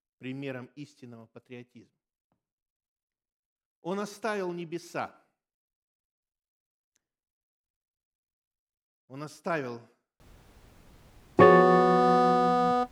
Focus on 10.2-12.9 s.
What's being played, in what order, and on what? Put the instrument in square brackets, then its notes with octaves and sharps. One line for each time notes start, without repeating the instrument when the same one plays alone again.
[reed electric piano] F3 C#6 A6 [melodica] B3 [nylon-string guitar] F#4 G#4 C#5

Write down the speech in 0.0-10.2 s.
примером истинного патриотизма. Он оставил небеса. Он оставил